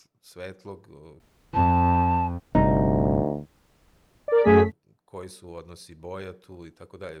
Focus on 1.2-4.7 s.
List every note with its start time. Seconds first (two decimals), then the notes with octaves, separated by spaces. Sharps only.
1.54 F2 A5
2.55 G1 D2 C3 G3 D#4
4.28 A#4 D5
4.44 F#2 A3 G#4 B6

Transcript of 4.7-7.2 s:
koji su odnosi boja tu i tako dalje.